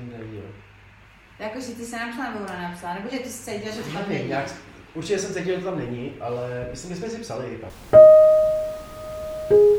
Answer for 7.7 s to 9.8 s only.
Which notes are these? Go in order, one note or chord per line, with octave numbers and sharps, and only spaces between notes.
D#5
G#4